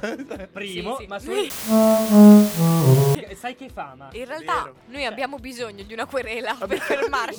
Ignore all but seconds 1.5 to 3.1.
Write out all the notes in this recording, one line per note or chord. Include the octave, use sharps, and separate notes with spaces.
A3
G#3
E3
C3
C#3